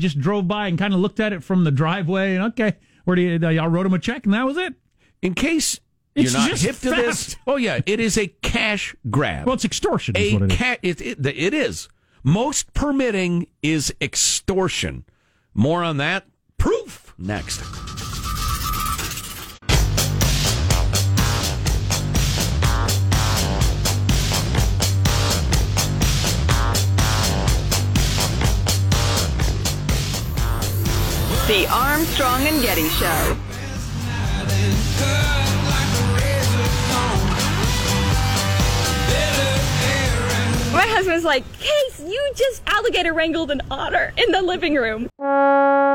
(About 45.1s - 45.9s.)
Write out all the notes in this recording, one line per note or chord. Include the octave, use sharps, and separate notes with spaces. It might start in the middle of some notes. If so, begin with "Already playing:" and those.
C#4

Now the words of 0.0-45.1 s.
just drove by and kind of looked at it from the driveway. And okay, where do you? Uh, y'all wrote them a check, and that was it. In case It's you're not hip to this, oh yeah, it is a cash grab. Well, it's extortion. Is a what it is. ca- it, it, it is. Most permitting is extortion. More on that. Proof next. The Armstrong and Getty Show. My husband's like, Case, you just alligator wrangled an otter in the living room.